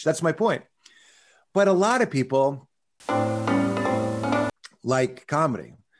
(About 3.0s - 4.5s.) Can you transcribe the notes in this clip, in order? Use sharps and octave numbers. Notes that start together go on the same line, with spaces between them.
A2 C4 D4
G3 B3 C#4
B3
A2 C4
B3 C#4
D4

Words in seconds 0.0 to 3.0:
That's my point. But a lot of people